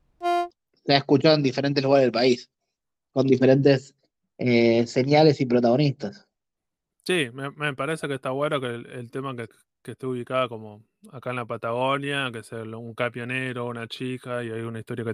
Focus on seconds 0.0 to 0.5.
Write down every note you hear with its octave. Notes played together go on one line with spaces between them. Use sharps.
F4